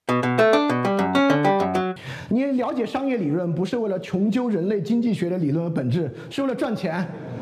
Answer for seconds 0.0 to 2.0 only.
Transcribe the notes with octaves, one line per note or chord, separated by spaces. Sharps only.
B2
B2
A3
D4
B2
G3
F#2
C#4
D3
G3
F#2
F#3